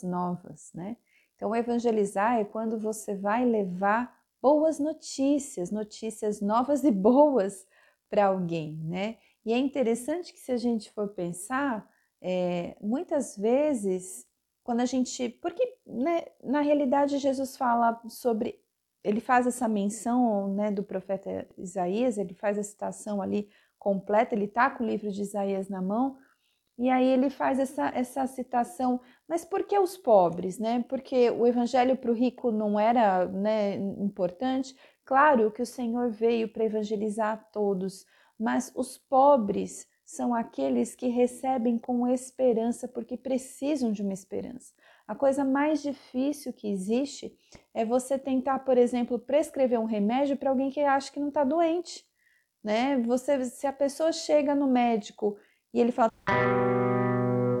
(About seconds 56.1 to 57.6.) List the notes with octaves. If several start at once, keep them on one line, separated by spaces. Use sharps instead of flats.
B2 G3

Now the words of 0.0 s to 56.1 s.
novas, né? Então, evangelizar é quando você vai levar boas notícias, notícias novas e boas para alguém, né? E é interessante que se a gente for pensar, é, muitas vezes, quando a gente. Porque, né, na realidade, Jesus fala sobre. Ele faz essa menção né, do profeta Isaías, ele faz a citação ali completa, ele está com o livro de Isaías na mão, e aí ele faz essa, essa citação, mas por que os pobres, né? Porque o evangelho para o rico não era né, importante. Claro que o Senhor veio para evangelizar todos, mas os pobres são aqueles que recebem com esperança porque precisam de uma esperança. A coisa mais difícil que existe é você tentar, por exemplo, prescrever um remédio para alguém que acha que não está doente. Né? Você, se a pessoa chega no médico e ele fala,